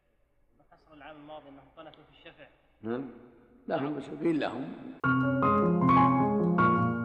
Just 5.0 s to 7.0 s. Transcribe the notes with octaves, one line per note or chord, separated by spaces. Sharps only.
C3 C#6 F6
C#4
G#3 C6 D#6
F3
C3 C6
C#6
G#5 C6
C#4
G#3
F3
A#2 C#6 F6
A#2